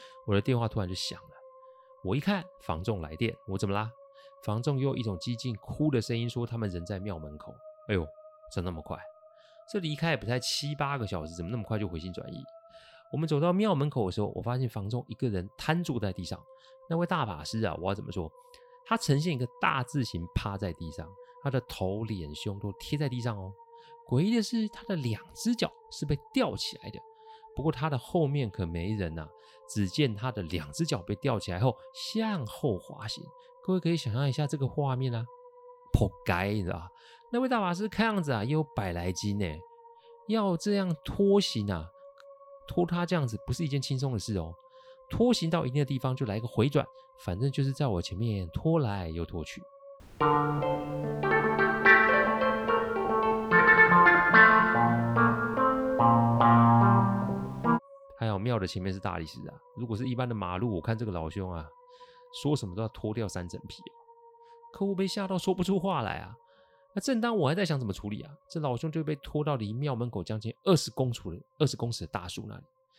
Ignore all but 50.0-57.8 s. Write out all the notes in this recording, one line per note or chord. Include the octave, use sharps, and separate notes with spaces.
D3 A#4
D3 C5
A3
G4
A4
A3
G4
A3 G4
C5
D5
A3
C5
A3 A#4
G4
A3
A4
F3 A4
A#4
A4
A4
F3
F4
F3 A3
A#2
A3 A#3
A3 C4
A#2
A#2
G3
C3
E3 A#3